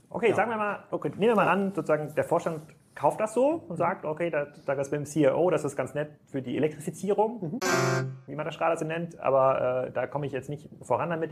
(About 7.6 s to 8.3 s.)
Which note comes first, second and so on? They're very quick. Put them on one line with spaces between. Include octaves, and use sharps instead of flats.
F#3 C4 F3 C3